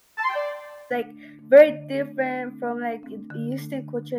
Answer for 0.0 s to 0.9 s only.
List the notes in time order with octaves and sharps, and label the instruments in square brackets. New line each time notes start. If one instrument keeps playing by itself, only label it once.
[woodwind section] A5
C6
G5
D5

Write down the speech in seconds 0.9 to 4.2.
like very different from like Eastern culture,